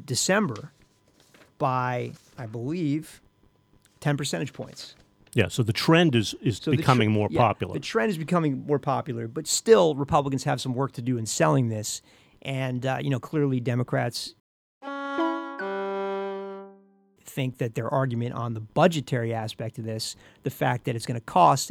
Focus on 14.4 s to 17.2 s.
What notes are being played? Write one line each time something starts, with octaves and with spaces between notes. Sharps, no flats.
C#4
E4 E5 B5
G3 F#6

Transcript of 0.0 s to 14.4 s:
December by, I believe, 10 percentage points. Yeah, so the trend is, is so becoming more yeah, popular. The trend is becoming more popular, but still, Republicans have some work to do in selling this. And, uh, you know, clearly Democrats